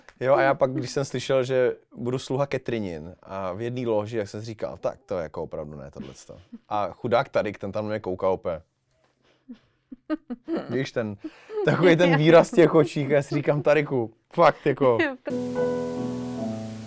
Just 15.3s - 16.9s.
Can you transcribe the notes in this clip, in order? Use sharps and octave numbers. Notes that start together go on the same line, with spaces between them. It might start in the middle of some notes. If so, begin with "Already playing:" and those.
Already playing: E2 B2 F#3 B4
E2 B4
B2 F#3
A2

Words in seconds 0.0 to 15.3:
Jo, a já pak, když jsem slyšel, že budu sluha Ketrinin a v jedné loži, jak jsem si říkal, tak to je jako opravdu ne tohle. A chudák tady, ten tam mě kouká opět. Víš, ten, takový ten výraz těch očích, já si říkám, Tariku, fakt jako,